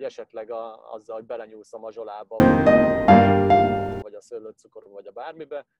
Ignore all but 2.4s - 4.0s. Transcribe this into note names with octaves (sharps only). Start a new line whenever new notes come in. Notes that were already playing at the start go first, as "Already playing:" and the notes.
Already playing: F2 D#3 A#3 C5
D#5
G2 G3 A#3 F5
F5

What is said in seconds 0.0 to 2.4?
esetleg a, azzal, hogy belenyúlsz a mazsolába,